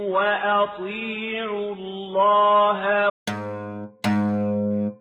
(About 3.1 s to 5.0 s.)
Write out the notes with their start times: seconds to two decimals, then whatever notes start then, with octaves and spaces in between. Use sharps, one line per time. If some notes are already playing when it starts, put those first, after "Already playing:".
3.27 G#2
4.04 G#2